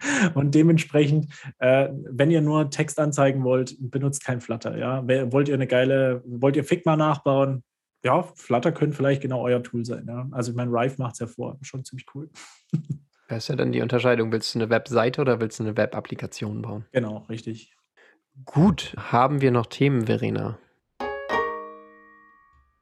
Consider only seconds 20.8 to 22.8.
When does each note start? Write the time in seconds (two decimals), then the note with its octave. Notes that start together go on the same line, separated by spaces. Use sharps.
21.00 G#4 C#5
21.29 G#3 D#4 A#4 C#6 D6 A#6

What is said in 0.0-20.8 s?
Und dementsprechend, äh, wenn ihr nur Text anzeigen wollt, benutzt kein Flutter. Ja? Wollt ihr eine geile, wollt ihr Figma nachbauen? Ja, Flutter könnte vielleicht genau euer Tool sein. Ja? Also ich meine, Rive macht es ja vor, schon ziemlich cool. Das ist ja dann die Unterscheidung. Willst du eine Webseite oder willst du eine Web-Applikation bauen? Genau, richtig. Gut, haben wir noch Themen, Verena?